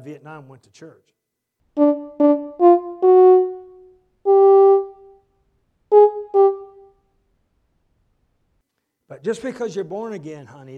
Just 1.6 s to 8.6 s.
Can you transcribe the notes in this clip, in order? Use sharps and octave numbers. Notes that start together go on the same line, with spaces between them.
D4
D4
F4
F#4
G4
G#4
G4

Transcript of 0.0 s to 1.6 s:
Vietnam, went to church.